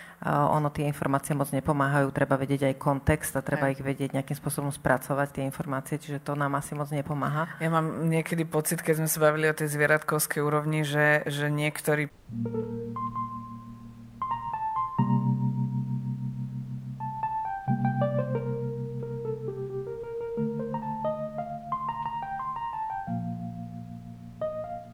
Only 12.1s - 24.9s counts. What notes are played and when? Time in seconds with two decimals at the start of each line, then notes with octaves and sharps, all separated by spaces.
12.29 A#2 G3 A#3
12.46 A#4
12.54 A4
12.63 A#4
12.96 C6
13.16 C6
14.22 C6
14.31 A#5
14.53 A5
14.76 C6
14.98 C3 G3 A#3 A#5
17.00 A5
17.23 A5
17.45 G5
17.68 C3 G3 A#3 G5
17.85 G5
18.01 D5
18.19 C5
18.35 A#4
19.03 A#4
19.25 A4
19.48 G4
19.70 G4
19.87 A#4
20.03 A#4
20.21 A#4
20.37 D3 A3 A#4
20.60 C5
20.74 A#5
20.82 A5
21.05 D#5
21.38 F5
21.72 C6
21.89 A#5
22.06 A#5
22.23 G5
22.39 C6
22.56 A#5
22.73 A5
22.90 G5
23.07 A#2 F3 A#3 F5
24.42 D#5
24.64 F5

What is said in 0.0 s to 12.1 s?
ono tie informácie moc nepomáhajú, treba vedieť aj kontext a treba aj. ich vedieť nejakým spôsobom spracovať tie informácie, čiže to nám asi moc nepomáha. Ja mám niekedy pocit, keď sme sa bavili o tej zvieratkovskej úrovni, že, že niektorí